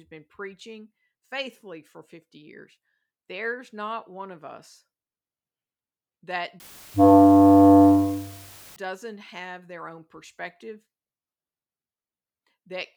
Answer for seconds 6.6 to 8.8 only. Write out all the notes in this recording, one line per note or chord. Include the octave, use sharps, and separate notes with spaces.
G2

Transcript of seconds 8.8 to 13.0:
doesn't have their own perspective that